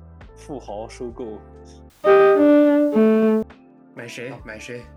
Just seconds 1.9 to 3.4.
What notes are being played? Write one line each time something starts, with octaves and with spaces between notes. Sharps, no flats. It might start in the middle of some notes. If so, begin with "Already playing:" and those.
G4 D#5
D4
A3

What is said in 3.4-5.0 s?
买谁？买谁？